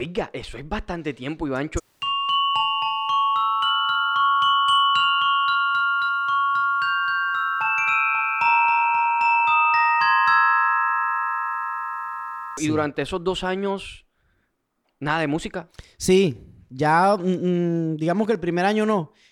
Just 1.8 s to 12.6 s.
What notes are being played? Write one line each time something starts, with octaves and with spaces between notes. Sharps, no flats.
C#6 F7
C#6 F#7
A5 F7
A5
C#6
E6
F6 F#7
F6
C#6
C#6 F#7
C#6 F#7
F6 F7
C#6
F6
F6
F6
C#6
F6
G6 F7
G6
E6
A5 E7
D7
E6 D#7
A5
A#5 E7
A#5
A#5
A#5 E7
D#6 E7
A#5 A#6
C6 G#6
E6 G#6